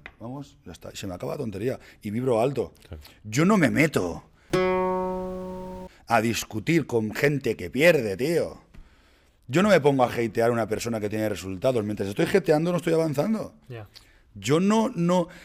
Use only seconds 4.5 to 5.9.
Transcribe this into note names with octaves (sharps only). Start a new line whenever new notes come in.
F#3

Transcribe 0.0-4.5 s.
Vamos, ya está. Y se me acaba la tontería. Y vibro alto. Yo no me meto